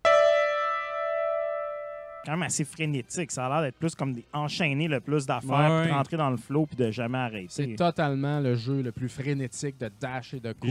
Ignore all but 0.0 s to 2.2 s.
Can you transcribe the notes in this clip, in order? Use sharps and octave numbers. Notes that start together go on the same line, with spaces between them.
D5 E5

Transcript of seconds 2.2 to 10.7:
quand même assez frénétique. Ça a l'air d'être plus comme des enchaîner le plus d'affaires, Ouais, puis rentrer dans le flow puis de jamais arrêter. C'est totalement le jeu le plus frénétique de dash et de Puis cours.